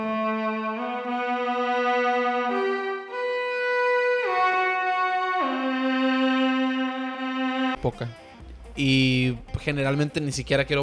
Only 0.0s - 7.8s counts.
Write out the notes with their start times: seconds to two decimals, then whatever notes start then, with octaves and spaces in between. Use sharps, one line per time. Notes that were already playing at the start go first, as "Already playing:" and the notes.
Already playing: A3
0.78 B3
1.07 B3
2.52 G4
3.10 B4
4.26 F#4
4.55 F#4
4.84 F#4
5.42 C4
7.17 C4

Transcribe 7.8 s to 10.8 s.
poca. Y generalmente ni siquiera quiero